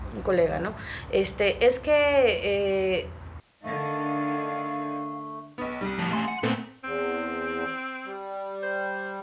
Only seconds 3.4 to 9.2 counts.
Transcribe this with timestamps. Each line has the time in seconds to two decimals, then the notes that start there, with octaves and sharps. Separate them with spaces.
3.63 D3 D#3 A3 F5
5.58 B1 B3
5.81 C2 G3
5.98 A2 F3
6.13 A3 C#4 G#5 C6
6.28 F#5
6.43 A#2 A3 B3 C4
6.84 E2 C4
8.06 G3
8.63 C5